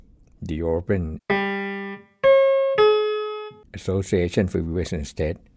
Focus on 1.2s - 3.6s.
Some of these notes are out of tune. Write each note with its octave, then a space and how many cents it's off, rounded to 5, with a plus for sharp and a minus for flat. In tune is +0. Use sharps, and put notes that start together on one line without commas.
G3 +15
C#5 -40
G#4 +40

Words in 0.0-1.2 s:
The European